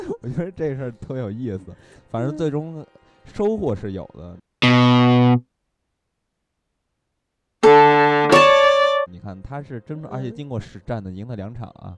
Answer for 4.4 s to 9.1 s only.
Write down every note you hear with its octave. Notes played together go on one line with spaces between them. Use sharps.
B2
D3 A4
C#5 D5 A5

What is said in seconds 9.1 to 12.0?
你看他是真正，而且经过实战的，赢了两场啊。